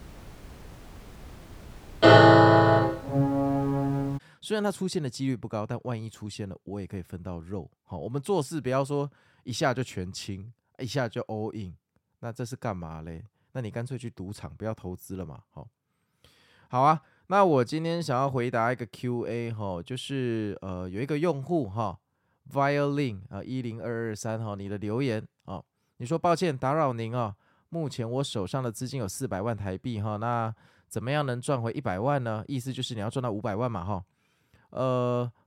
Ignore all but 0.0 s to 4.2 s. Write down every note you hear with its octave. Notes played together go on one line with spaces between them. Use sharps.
A2 C3 E3 G#3
C#3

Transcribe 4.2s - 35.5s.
虽然它出现的几率不高，但万一出现了，我也可以分到肉。好，我们做事不要说 一下就全清，一下就 all in，那这是干嘛嘞？那你干脆去赌场，不要投资了嘛。好，好啊。那我今天想要回答一个 Q&A 哈，就是呃有一个用户哈，Violin 啊一零二二三哈，你的留言啊，你说抱歉打扰您啊，目前我手上的资金有四百万台币哈，那怎么样能赚回一百万呢？意思就是你要赚到五百万嘛哈。呃，